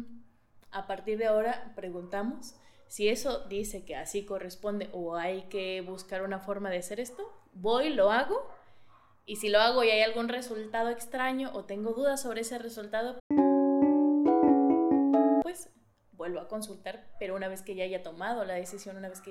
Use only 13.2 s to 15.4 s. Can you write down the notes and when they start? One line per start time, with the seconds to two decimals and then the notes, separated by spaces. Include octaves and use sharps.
13.31 D4
13.37 C#4 F#4 C#5 G#5
13.82 D4
14.25 E4 G#4 B4 F#5
14.43 D4
14.48 C#4
14.70 E4
14.91 C#4
15.13 D4 A4 E5 G#5